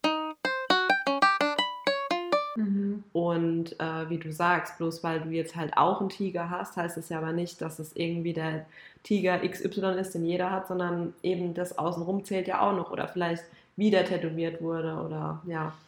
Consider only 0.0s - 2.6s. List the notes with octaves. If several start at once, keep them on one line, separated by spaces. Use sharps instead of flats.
D#4
C5
F#4
G5
C#4
G4
D4
B5
C#5
F4
D5